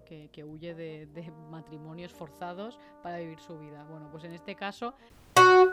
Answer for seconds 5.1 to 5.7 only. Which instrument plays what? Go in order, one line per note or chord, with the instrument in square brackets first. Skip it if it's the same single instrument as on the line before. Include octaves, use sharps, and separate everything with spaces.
[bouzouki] F#4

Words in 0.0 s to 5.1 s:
Que, huye de, matrimonios forzados para vivir su vida. Bueno, pues en este caso,